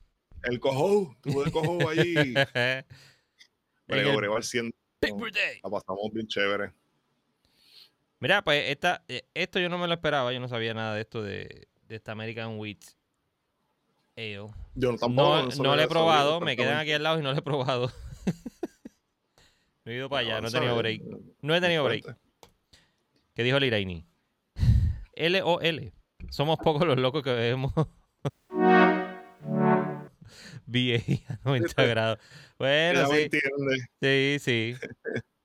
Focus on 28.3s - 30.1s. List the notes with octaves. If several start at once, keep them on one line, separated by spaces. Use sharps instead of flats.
F#3 A#3 D#4 F#4
D3 F#3 A3